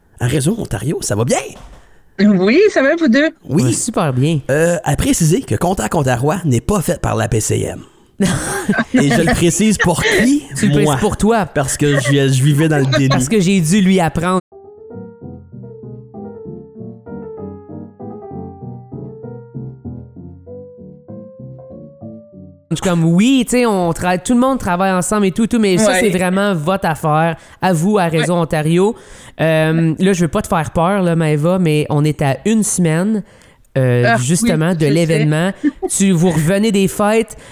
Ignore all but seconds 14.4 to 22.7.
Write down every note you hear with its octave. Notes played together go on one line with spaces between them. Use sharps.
G4
G#4
A4
A2 F#3 B3 A#4
F2 C3 E3 G#3 B3
B2 G3 A#3
A#4
A4
C#2 B2 G#3 B3
G#2 E3 G#3 B3 G4
A#4
A4
D#2 C#3 F3 G#3
A#2 F#3 A3
D#2 D3 G3 B3 A#4
A4
F#2 D#3 G3 G#4
G2 D#3 G3 A#3
A2 E3 G#3 B3 G4
G#4
G4
F2 C#3 F#3 A3
B2 F#3 A#3
D2 C3 D#3 F#3 A3 G#4
A4
B2 G#3 B3 A#4
C2 C3 E3 A3
E2 B2 G#3 B3
F2 C#3 F3
G2 D3 G3 B3 B4
D2 D3 F#3 A3
A2 E3 G3 A#3 C5
C2 C3 E3
C5
D2 D3 F3 A#3 C#5
A2 E3 A3 D5
F#2 D3 F#3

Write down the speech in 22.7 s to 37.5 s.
Je suis comme, oui, tu sais, on travaille, tout le monde travaille ensemble et tout, tout mais ça, c'est vraiment votre affaire. À vous, à Réseau Ontario. Euh, là, je veux pas te faire peur, là, Maëva, mais on est à une semaine euh, Ah, justement oui, de l'événement. tu vous revenez des fêtes.